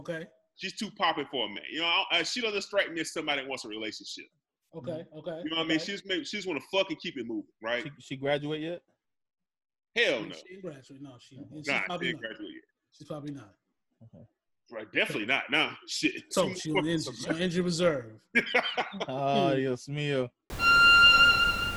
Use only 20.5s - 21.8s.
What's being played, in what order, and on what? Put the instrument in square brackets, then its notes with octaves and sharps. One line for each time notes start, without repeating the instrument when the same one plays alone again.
[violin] F6